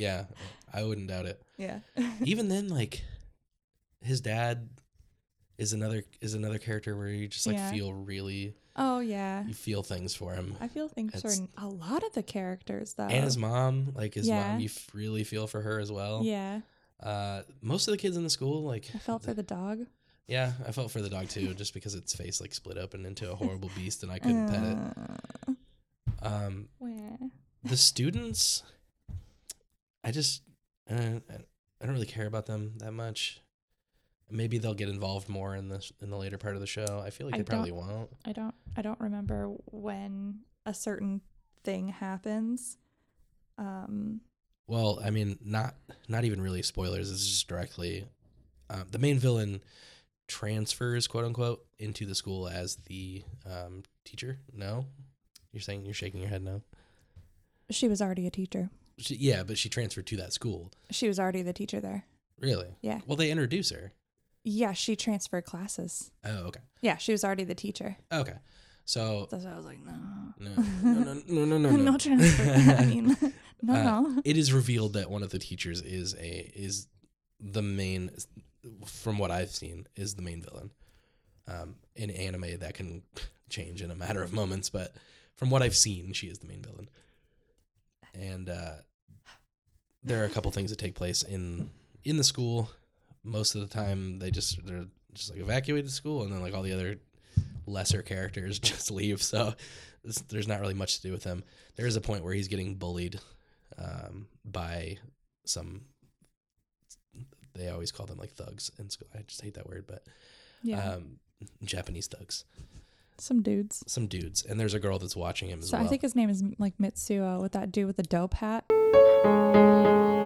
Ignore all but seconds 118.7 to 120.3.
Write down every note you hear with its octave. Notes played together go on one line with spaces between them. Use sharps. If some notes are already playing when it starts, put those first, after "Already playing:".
Already playing: A4
C#5
G#3
G#3
G#3